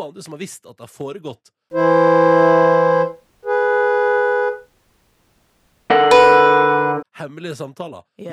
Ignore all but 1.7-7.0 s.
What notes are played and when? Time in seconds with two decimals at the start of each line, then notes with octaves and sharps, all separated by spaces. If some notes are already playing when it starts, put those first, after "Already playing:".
1.74 E3 E4 C5
3.45 G#4 B4
5.90 D3 A#4 F#5
6.11 B4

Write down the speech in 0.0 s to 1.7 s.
andre som har visst at det har foregått